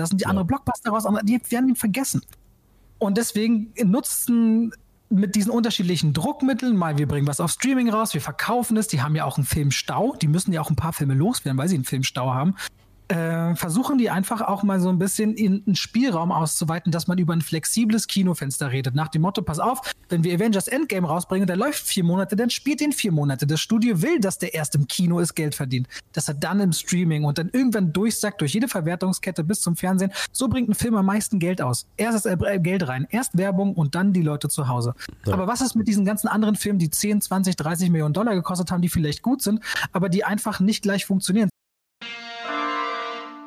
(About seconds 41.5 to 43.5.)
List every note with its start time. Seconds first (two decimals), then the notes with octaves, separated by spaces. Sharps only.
42.02 A#3
42.44 D4 C5 E5 B5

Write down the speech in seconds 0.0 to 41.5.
Da sind die ja. andere Blockbuster raus, aber die werden ihn vergessen. Und deswegen nutzen mit diesen unterschiedlichen Druckmitteln, mal wir bringen was auf Streaming raus, wir verkaufen es, die haben ja auch einen Filmstau, die müssen ja auch ein paar Filme loswerden, weil sie einen Filmstau haben äh, versuchen die einfach auch mal so ein bisschen in einen Spielraum auszuweiten, dass man über ein flexibles Kinofenster redet. Nach dem Motto, pass auf, wenn wir Avengers Endgame rausbringen, der läuft vier Monate, dann spielt den vier Monate. Das Studio will, dass der erst im Kino ist, Geld verdient. Dass er dann im Streaming und dann irgendwann durchsackt durch jede Verwertungskette bis zum Fernsehen. So bringt ein Film am meisten Geld aus. Erst das äh, Geld rein, erst Werbung und dann die Leute zu Hause. Ja. Aber was ist mit diesen ganzen anderen Filmen, die 10, 20, 30 Millionen Dollar gekostet haben, die vielleicht gut sind, aber die einfach nicht gleich funktionieren?